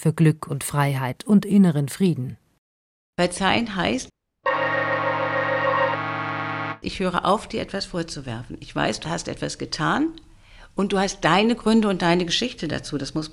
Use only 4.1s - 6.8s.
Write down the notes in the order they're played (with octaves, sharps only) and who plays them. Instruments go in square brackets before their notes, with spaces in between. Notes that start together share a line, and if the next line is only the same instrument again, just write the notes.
[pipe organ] A2 D#3 C#4 [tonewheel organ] C5 C#5 A#5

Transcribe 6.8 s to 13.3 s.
ich höre auf, dir etwas vorzuwerfen. Ich weiß, du hast etwas getan und du hast deine Gründe und deine Geschichte dazu, das muss